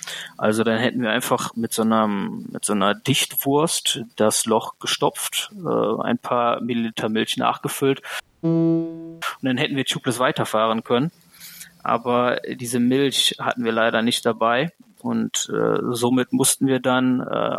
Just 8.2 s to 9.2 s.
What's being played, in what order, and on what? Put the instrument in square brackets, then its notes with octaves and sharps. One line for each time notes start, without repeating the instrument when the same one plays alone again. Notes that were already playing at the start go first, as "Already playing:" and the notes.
[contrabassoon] E3